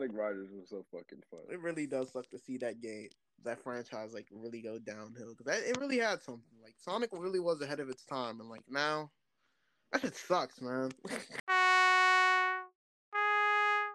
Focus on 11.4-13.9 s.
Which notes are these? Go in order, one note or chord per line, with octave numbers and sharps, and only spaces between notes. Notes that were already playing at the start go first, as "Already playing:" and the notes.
F#4
G#4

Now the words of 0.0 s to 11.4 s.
Sonic Riders was so fucking fun. It really does suck to see that game, that franchise, like really go downhill because it really had something. Like Sonic really was ahead of its time, and like now, that shit sucks, man.